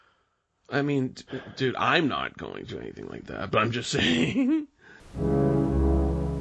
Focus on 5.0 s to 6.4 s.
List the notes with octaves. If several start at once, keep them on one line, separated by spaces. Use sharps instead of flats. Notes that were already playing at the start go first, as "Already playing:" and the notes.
C#2 C#3 E3 G3
C#2 C#3 E3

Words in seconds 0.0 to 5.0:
I mean, d- dude, I'm not going to anything like that, but I'm just saying.